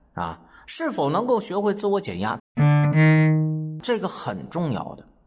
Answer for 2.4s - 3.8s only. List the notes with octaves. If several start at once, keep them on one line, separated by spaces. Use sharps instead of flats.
D3
D#3